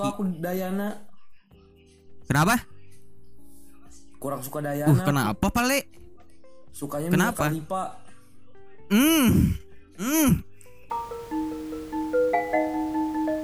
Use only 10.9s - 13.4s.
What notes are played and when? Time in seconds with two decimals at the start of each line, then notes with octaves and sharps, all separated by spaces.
10.91 A#4 A#5 D6
11.11 A#4
11.31 D#4
11.52 A#4
11.72 A#4
11.93 D#4
12.13 B4
12.33 G#4 F5 G#5
12.53 D#4 D#5 F#5
12.74 D#4
12.94 D#4
13.14 D#4
13.27 D#5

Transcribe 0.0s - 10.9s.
aku Dayana. Kenapa? Kurang suka Uh, Dayana. kenapa Pale? Sukanya Kenapa? Khalifa. Hmm. Hmm.